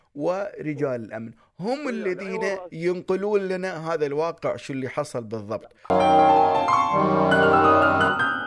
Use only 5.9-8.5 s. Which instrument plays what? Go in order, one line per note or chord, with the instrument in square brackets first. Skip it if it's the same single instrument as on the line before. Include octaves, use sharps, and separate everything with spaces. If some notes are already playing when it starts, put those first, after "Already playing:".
Already playing: [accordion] F#2 D#3 F#3 [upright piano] F5
[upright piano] G5
G5
A5
G#5
A5
C6
C#6
[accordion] F#2 D#3 G3
[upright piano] F#6
F6
E6
D#6
F6
F#6
G6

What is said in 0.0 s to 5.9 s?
ورجال الأمن. هم الذين أيوة. ينقلون لنا هذا الواقع شو اللي حصل بالضبط.